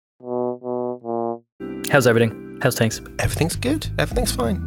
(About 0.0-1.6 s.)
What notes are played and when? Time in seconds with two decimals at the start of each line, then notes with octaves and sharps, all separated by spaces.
0.23 B2
0.64 B2
1.04 A#2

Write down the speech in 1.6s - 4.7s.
How's everything? How's things? Everything's good. Everything's fine.